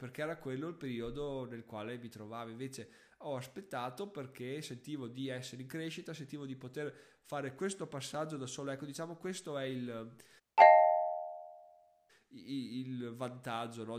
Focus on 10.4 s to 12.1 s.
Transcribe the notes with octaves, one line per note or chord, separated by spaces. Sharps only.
D#5 F5 G5 A5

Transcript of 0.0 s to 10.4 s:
Perché era quello il periodo nel quale mi trovavo. Invece ho aspettato perché sentivo di essere in crescita, sentivo di poter fare questo passaggio da solo. Ecco, diciamo, questo è il